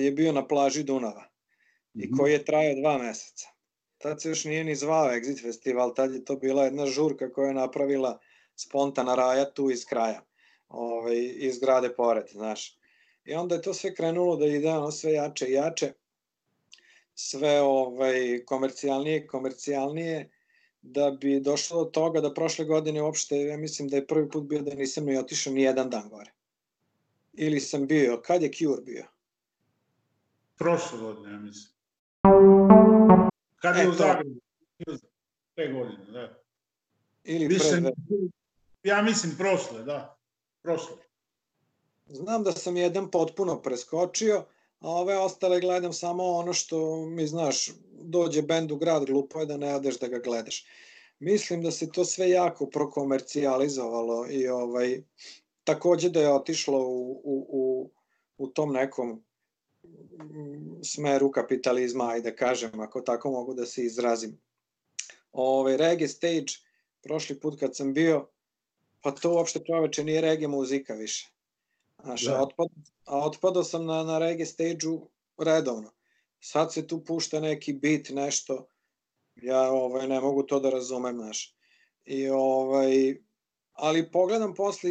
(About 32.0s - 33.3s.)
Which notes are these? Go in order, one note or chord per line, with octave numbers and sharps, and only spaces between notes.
G3
A3
F#3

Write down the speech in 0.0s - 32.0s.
je bio na plaži Dunava i mhm. koji je trajao dva meseca. Tad se još nije ni zvao Exit festival, tad je to bila jedna žurka koja je napravila spontana raja tu iz kraja, ovaj, iz grade pored, znaš. I onda je to sve krenulo da ide ono sve jače i jače, sve ovaj, komercijalnije komercijalnije, da bi došlo do toga da prošle godine uopšte, ja mislim da je prvi put bio da nisam ni otišao ni jedan dan gore. Ili sam bio, kad je Cure bio? Prošle godine, ja mislim.